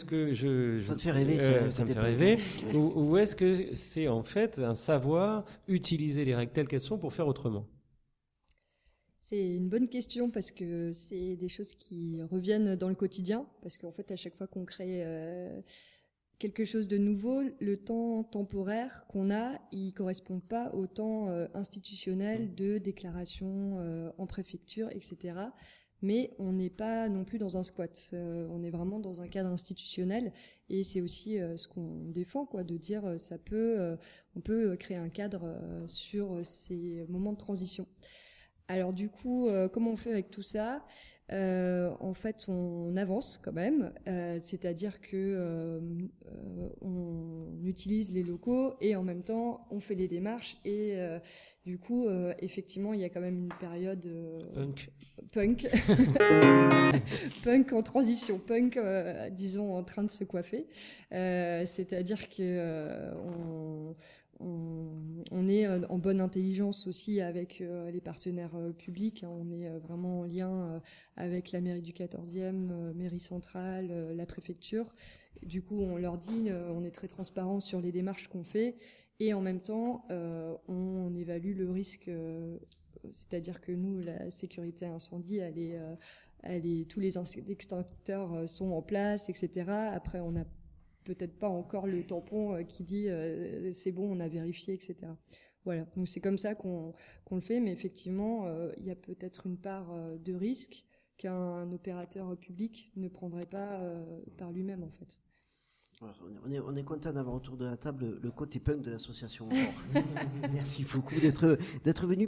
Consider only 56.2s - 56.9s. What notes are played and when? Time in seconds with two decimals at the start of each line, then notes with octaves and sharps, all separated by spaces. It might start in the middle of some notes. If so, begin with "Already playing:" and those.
Already playing: G#3
56.30 D#3
56.42 C#3 F3
56.71 D#4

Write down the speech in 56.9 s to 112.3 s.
punk en transition, punk, euh, disons, en train de se coiffer. Euh, C'est-à-dire que euh, on, on, est euh, en bonne intelligence aussi avec euh, les partenaires euh, publics. hein. On est vraiment en lien avec la mairie du 14e, euh, mairie centrale, la préfecture. Du coup, on leur dit, on est très transparent sur les démarches qu'on fait, et en même temps, on évalue le risque. c'est-à-dire que nous, la sécurité incendie, tous les extincteurs sont en place, etc. Après, on n'a peut-être pas encore le tampon euh, qui dit euh, c'est bon, on a vérifié, etc. Voilà. Donc c'est comme ça qu'on le fait, mais effectivement, euh, il y a peut-être une part de risque qu'un opérateur public ne prendrait pas par lui-même, en fait. On est- On est, on est content d'avoir autour de la table le, le côté punk de l'association. Merci beaucoup d'être d'être venu.